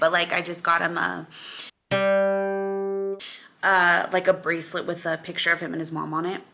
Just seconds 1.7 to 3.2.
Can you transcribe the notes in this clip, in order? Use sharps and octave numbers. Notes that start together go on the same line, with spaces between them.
G3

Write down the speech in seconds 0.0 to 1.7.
But like, I just got him a,